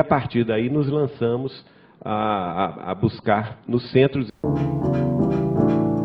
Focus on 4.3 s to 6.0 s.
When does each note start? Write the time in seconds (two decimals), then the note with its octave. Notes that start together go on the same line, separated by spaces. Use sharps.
4.44 D2 C#3 E3
4.81 E2 C#3 F#3
5.19 C#2 C#3 E3 G3
5.56 A2 E3 A3 D4 F#4